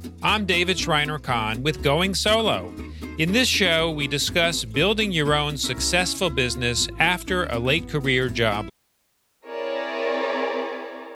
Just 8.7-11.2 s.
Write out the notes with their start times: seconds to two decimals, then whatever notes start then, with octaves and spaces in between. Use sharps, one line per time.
9.47 C4 E4 G#4 A#4 C#5 D5